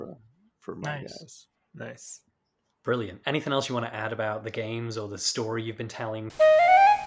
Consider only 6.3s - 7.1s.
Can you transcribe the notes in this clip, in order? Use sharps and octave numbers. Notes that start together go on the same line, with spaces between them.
D#5
F5
F#5
G5
G#5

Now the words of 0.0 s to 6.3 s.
for uh, for my Nice. guys. Nice. Brilliant. Anything else you want to add about the games or the story you've been telling